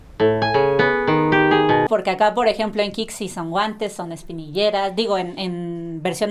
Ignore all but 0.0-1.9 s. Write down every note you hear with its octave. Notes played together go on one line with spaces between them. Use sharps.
A2
G#5
C#3
B3
D#3
G4
G#4
B2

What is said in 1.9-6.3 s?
Porque acá, por ejemplo, en Kick sí son guantes, son espinilleras, digo, en, en versión